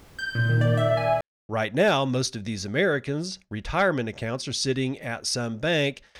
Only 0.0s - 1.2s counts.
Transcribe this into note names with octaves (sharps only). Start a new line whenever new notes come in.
G6
A#2
D#3
D5
E5
G#5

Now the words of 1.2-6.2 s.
Right now, most of these Americans' retirement accounts are sitting at some bank